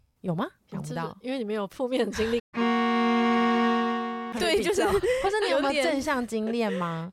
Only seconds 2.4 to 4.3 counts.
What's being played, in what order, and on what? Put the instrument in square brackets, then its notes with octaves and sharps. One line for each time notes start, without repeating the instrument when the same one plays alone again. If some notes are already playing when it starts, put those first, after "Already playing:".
[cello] A#3 F#4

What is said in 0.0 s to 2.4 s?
有吗？想不到，因为你没有负面的经历。